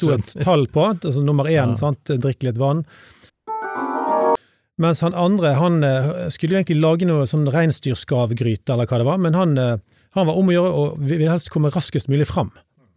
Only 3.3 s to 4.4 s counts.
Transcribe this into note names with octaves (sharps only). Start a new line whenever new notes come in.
A4
G4 F#5
C4 C#4 F4 B4
D#4 A#4 D#5
G3 A#3 C#4
F#3 C#5